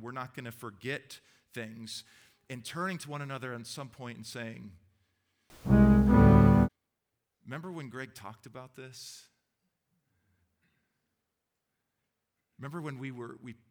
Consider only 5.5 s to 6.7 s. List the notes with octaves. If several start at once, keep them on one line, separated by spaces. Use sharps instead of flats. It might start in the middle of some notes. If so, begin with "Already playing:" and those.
C2 G#3
D2 A2 G3 B3